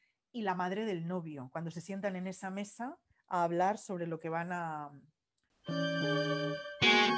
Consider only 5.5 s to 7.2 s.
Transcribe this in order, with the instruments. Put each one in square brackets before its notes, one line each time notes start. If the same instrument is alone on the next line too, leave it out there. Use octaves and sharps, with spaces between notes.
[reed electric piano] E3 C#4 [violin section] D5 G6
[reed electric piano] D#3 D4 G#4
[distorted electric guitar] G#3 [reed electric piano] A#3 B3 F#4 [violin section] G#5 C#6 G6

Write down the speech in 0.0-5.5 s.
y la madre del novio, cuando se sientan en esa mesa a hablar sobre lo que van a...